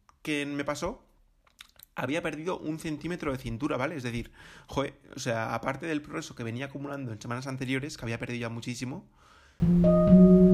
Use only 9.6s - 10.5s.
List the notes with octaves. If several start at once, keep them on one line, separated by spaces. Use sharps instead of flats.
F3
D#5
F#3